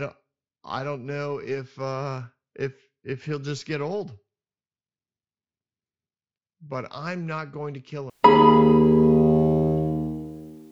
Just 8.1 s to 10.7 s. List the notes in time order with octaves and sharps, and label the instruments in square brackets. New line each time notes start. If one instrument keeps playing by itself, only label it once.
[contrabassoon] D#2 [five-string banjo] G#4 B5